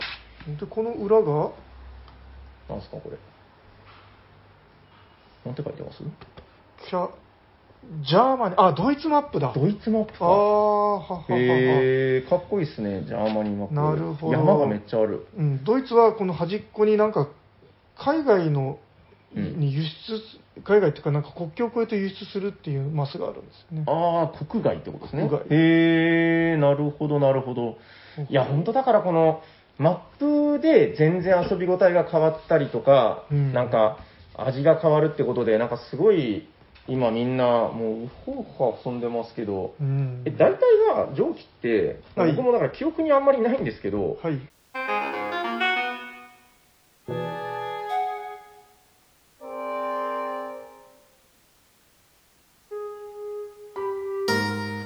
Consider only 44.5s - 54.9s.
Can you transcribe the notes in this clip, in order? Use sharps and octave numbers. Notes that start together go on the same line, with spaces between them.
C4
G#3
C#2
G#2
F4
A#3
F#4
B3
B2 E3 G#4 B4 D5 A5
F#5
C4 G#4 A#4 D5
G#4
G4 B5
G#2 A#4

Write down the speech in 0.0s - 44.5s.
で、この裏が、なんすか、これ。なんて書いてます？キャ、ジャーマニー、あ、ドイツマップだ。ドイツマップか。ああ、はははえ、かっこいいっすね、 Germany map。なるほど山がめっちゃある。うん、ドイツはこの端っこになんか、海外の、うんに輸出、海外っていうかなんか国境を越えて輸出するっていうマスがあるんですよね。ああ、国外ってことですね。国外へえ、なるほど、なるほど。いや、本当だからこの、マップで全然遊び応えが変わったりとか、うんなんか、味が変わるってことで、なんかすごい、今みんな、もう、うほうほ遊んでますけど、うん。え、大体が蒸気って、はい僕もだから記憶にあんまりないんですけど、はい。